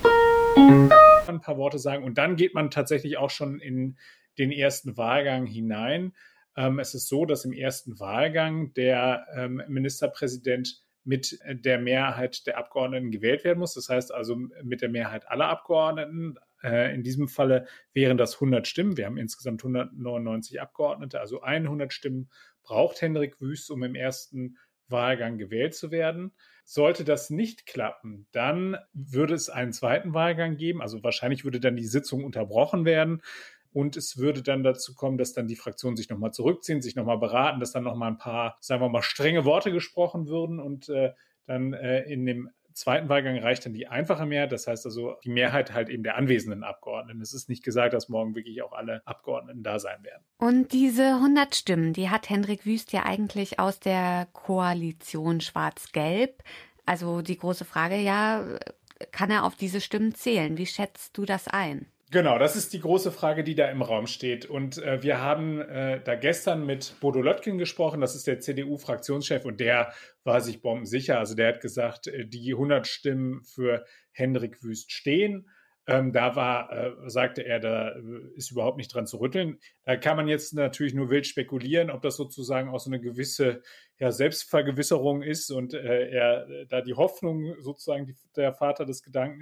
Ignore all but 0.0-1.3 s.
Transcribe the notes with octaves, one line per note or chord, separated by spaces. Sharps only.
A#4
C#4
C#3
D#5